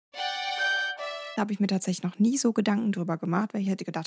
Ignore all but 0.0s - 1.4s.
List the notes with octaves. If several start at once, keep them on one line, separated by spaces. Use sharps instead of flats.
D5 F#5 G5
G6
D5 E5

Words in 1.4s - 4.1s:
Da habe ich mir tatsächlich noch nie so Gedanken drüber gemacht, weil ich hätte gedacht